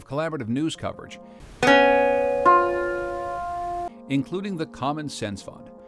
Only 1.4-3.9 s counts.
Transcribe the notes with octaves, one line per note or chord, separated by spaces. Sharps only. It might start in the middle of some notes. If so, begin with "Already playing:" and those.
B3 C#4
F4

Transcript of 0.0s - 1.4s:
of collaborative news coverage,